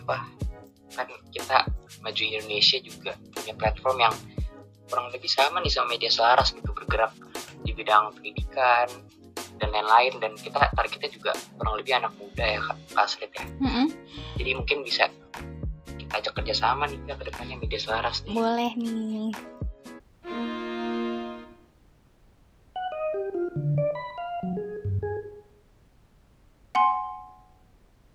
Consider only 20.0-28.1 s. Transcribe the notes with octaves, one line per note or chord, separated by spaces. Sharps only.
A#3 D#4 F4
F#5
D#5
G4
F4
D3
D5
B5
F5
F#3
G#4
G2
G#4
F#5 G#5 C6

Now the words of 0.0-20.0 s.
Apa? Kan kita maju Indonesia juga punya platform yang kurang lebih sama nih sama media selaras gitu bergerak di bidang pendidikan dan lain-lain dan kita targetnya juga kurang lebih anak muda ya kak Kasrit ya mm -hmm. jadi mungkin bisa kita ajak kerjasama nih kak ke depannya media selaras nih boleh nih